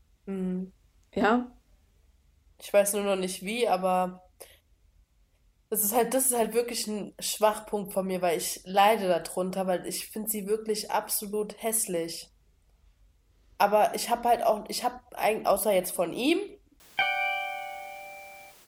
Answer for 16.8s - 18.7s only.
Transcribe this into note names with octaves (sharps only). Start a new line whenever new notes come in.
D5 F#5 G5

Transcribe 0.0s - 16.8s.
Mhm. Ja, Ich weiß nur noch nicht wie, aber das ist halt, das ist halt wirklich ein Schwachpunkt von mir, weil ich leide darunter, weil ich finde sie wirklich absolut hässlich. Aber ich habe halt auch, ich habe eigentlich, außer jetzt von ihm,